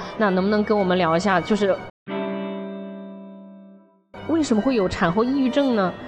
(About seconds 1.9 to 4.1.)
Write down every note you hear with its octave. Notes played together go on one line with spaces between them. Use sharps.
G3 C#4 D4 E4